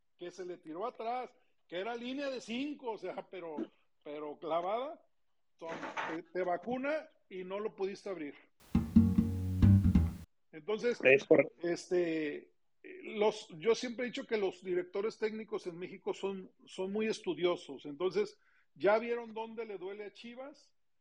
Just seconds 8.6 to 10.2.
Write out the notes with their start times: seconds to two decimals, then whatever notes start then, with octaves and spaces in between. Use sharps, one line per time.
8.75 E2
8.96 F#2
9.18 F#2
9.62 G2
9.84 F#2
9.95 E2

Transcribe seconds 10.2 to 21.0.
Entonces, este, los, yo siempre he dicho que los directores técnicos en México son, son muy estudiosos. Entonces, ya vieron dónde le duele a Chivas